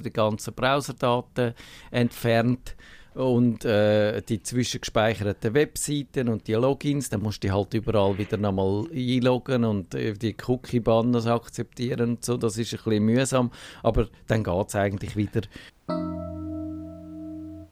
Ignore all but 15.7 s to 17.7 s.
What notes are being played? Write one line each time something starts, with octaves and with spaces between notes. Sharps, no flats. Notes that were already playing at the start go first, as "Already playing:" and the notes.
F2 D#4 E5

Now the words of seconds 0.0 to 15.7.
die ganzen Browserdaten entfernt und äh, die zwischengespeicherten Webseiten und die Logins, dann musst du halt überall wieder nochmal einloggen und äh, die Cookie-Banners akzeptieren und so, das ist ein bisschen mühsam, aber dann geht es eigentlich wieder.